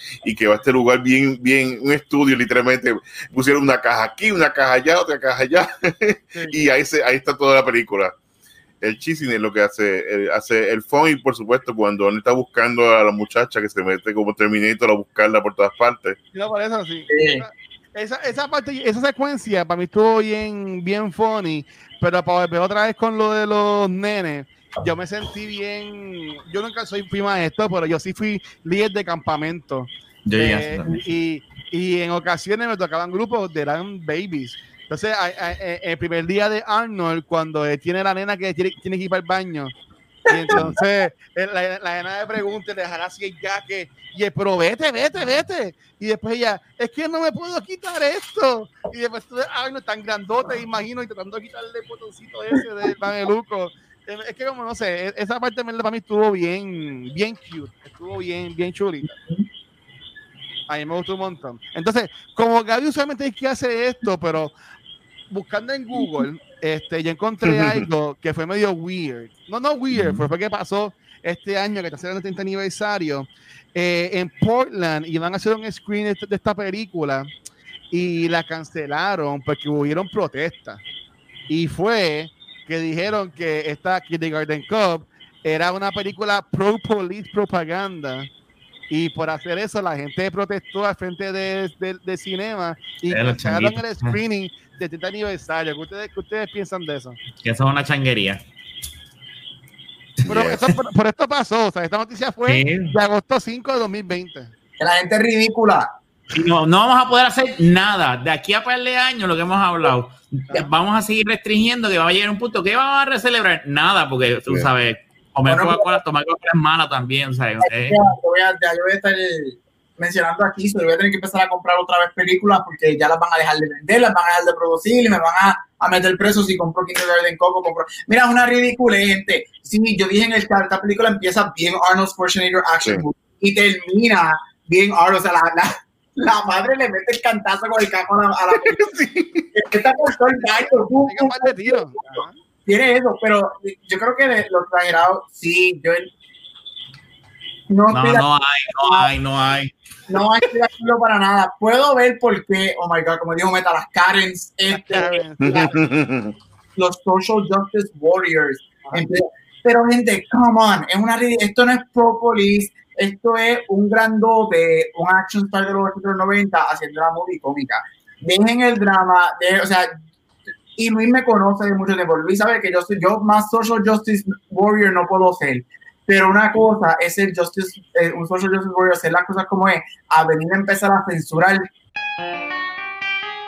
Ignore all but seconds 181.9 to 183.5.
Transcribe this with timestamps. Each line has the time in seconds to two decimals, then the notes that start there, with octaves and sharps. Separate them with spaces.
181.96 G#5
182.18 F3
182.33 D4
182.50 F#4
182.78 G4
183.02 G4
183.23 G#4